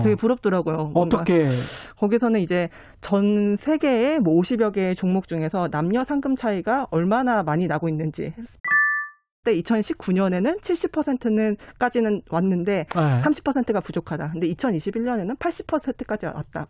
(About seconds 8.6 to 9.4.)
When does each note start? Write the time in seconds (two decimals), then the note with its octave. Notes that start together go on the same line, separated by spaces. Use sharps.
8.64 B6
8.68 D6
8.71 A6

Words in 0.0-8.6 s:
되게 부럽더라고요. 어떻게 거기서는 이제 전 세계의 뭐 50여 개의 종목 중에서 남녀 상금 차이가 얼마나 많이 나고 있는지 했을